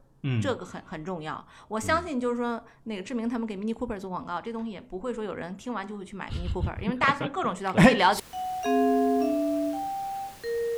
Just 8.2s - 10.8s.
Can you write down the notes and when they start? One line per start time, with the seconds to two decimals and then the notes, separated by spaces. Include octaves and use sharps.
8.33 F#5
8.63 C4 G#4 F5
9.20 D4 E5
9.73 G5
10.44 A#4